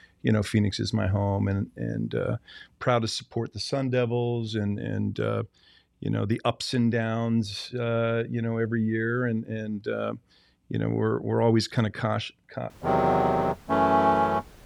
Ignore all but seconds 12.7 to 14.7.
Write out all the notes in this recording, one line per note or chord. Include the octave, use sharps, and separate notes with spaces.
E2 C3 D#3 F#3
F#2 E3 A3 C#4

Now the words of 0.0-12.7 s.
you know, Phoenix is my home, and and uh, proud to support the Sun Devils, and and uh, you know the ups and downs, uh, you know, every year, and and uh, you know, we're we're always kind of cautious,